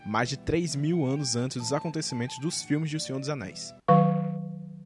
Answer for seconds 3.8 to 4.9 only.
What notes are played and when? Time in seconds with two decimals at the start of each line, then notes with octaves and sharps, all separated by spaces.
3.88 D#3 F#3 B4 F5 C#6